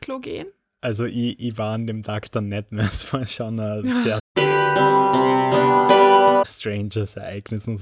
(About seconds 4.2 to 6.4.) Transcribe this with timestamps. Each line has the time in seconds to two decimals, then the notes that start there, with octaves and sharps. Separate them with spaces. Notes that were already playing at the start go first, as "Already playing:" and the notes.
4.36 D3 G4 B4
4.76 G3 C4
5.13 C3
5.52 G3 B3 D4
5.89 G3 B4 D5
6.27 B3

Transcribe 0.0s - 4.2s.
Klo gehen? Also ich, ich war an dem Tag dann nicht mehr. Es war schon ein sehr